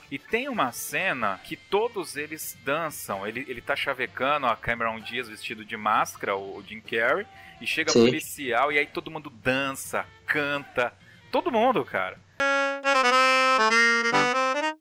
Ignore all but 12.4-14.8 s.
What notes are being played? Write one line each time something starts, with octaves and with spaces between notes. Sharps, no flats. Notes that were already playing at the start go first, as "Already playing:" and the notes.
Already playing: C#4
C#4
C4
B3
C4
A3
A#3
A#3
D3 G3 B3
C4
D4
D#4